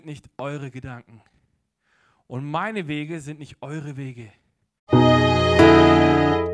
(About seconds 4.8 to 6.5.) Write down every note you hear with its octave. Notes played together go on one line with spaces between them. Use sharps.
F2 B2 D#4 G#4 D#5
D3 E4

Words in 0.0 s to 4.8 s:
nicht eure Gedanken und meine Wege sind nicht eure Wege.